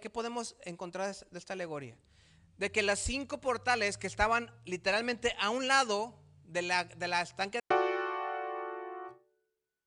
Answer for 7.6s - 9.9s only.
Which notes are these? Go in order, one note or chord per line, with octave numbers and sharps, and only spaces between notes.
F4 F#4 A4 D5 F#5 G5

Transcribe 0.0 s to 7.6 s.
¿Qué podemos encontrar de esta alegoría? De que las cinco portales que estaban literalmente a un lado de la, de estanque